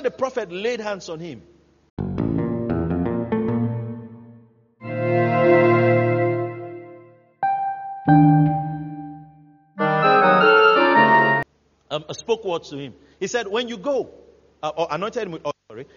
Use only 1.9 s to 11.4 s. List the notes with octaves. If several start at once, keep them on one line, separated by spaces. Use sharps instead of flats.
F#1
A1
A#2
E2
F2
A#2
A3
A#2
A#2 D#3 F4 C5 E5 F5
G5
C#2 D#3 D4 G5
D#3 G3 D4
C4 G#4 G5 E6
D#2 F#3 D#4 C#5 F#5 D#6
A4 F6
C#4 D#4 F4 D5
C2 C#3 A3 A#5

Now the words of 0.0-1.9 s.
the prophet laid hands on him,